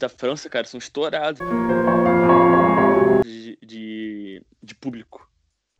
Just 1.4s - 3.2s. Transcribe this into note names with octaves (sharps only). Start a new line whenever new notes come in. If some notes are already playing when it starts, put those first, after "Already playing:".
Already playing: F3 C#5
A#3
F3 C5
F3 C#5
F2 F5
F2
C#5
F2
C#5
G#3
C3 C#5
F#3